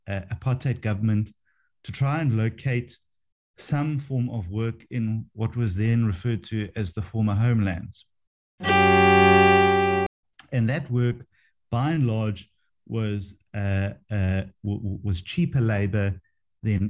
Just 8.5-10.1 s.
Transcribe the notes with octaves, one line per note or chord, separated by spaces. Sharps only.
F#2 G4